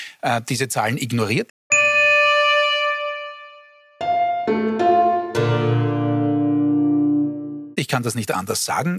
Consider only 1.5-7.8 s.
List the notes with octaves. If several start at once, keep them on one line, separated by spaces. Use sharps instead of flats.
D5 D#7
F5
A3
F4
A#2 D3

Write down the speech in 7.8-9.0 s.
Ich kann das nicht anders sagen.